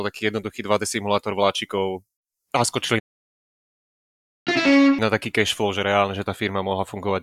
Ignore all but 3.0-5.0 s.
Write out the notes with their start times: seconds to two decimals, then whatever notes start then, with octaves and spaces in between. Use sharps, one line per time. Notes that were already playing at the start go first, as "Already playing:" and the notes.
4.48 F4
4.57 E4
4.65 C#4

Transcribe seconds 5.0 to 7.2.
na taký cash flow, že reálne, že tá firma mohla fungovať